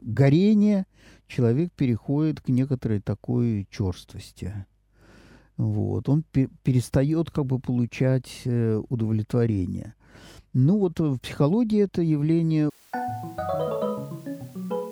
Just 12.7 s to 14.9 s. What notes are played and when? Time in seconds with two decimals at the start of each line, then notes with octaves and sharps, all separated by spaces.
12.93 B3 F#5 A5
13.08 A2
13.23 E3
13.38 F#2 D#5 F#5
13.49 D#3 C#5 E5
13.60 B4 D#5
13.68 A3 A4 C#5
13.82 G#3 B4 D#5
13.97 C#3
14.11 E3
14.26 C#4
14.41 B2
14.55 F#3
14.70 A3 G#4 B4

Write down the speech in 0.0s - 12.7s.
горения человек переходит к некоторой такой черствости. Вот. Он перестает как бы получать э, удовлетворение. Ну вот в психологии это явление